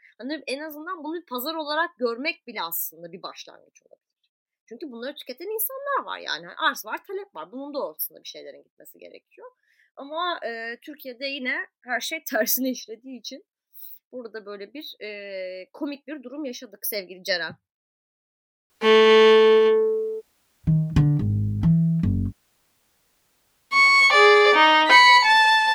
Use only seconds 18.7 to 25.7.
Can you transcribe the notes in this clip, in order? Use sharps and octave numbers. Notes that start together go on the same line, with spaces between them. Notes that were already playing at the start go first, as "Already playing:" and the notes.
A3
D#3
D3
G#1
E3
F#1
C#6
G#4 D5
D#4
B5 C#7
A5